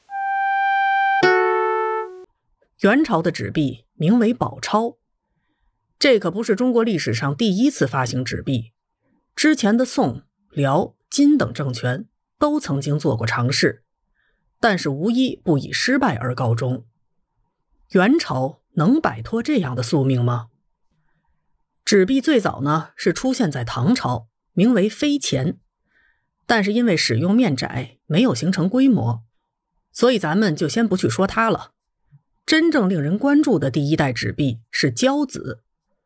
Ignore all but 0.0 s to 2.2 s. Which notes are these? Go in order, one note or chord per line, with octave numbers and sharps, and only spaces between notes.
G5
F#4 A4